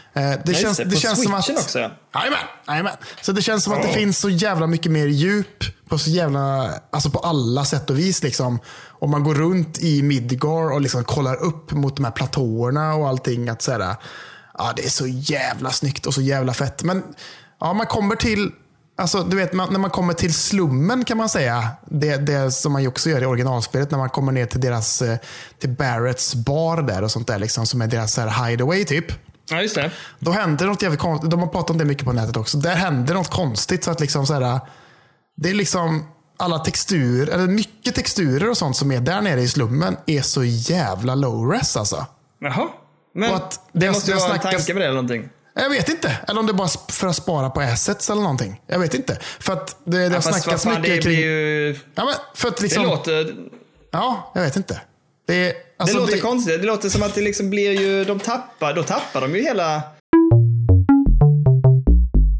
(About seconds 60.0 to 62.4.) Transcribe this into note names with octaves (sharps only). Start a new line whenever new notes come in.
E4
A#2
F#2
C#4
E1
D3
C3
C3
A#1
G1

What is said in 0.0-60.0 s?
Eh, det, just känns, det, det, känns som att... Också, ja. Jajamän, jajamän. Så det känns som att det finns så jävla mycket mer djup på så jävla, alltså på alla sätt och vis. Liksom. Om man går runt i Midgar och liksom kollar upp mot de här platåerna och allting. Att så här, ja, det är så jävla snyggt och så jävla fett. Men ja, man kommer till Alltså, du vet, man, när man kommer till slummen kan man säga, det, det som man ju också gör i originalspelet, när man kommer ner till deras, eh, till Barretts bar där och sånt där, liksom, som är deras här hideaway typ. Ja, just det. Då händer något jävligt konstigt. De har pratat om det mycket på nätet också. Där händer något konstigt. så att liksom så här, Det är liksom alla texturer, eller mycket texturer och sånt som är där nere i slummen är så jävla low res alltså. Jaha. Men Och att det, det- måste ju vara en tanke med det eller någonting. Jag vet inte. Eller om det är bara för att spara på assets eller någonting. Jag vet inte. För att det, det har Ja, vad snackats fan, mycket det kring... ju... Ja, men för att Det liksom... låter, Ja, jag vet inte. Det, alltså, det låter det, konstigt. Det låter som att det liksom blir ju... De tappar, då tappar de ju hela...